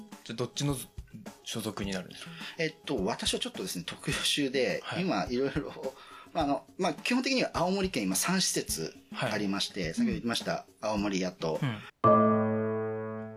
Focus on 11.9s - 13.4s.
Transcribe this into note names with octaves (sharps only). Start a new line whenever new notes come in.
A2 D#5 D6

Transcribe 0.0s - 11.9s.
じゃあどっちの所属になるんですか？えっと、私はちょっとですね、特殊で、はい。今いろいろ、まあ、あの、まあ、基本的には青森県今3施設ありまして、先ほど言いました、青森屋と、うん。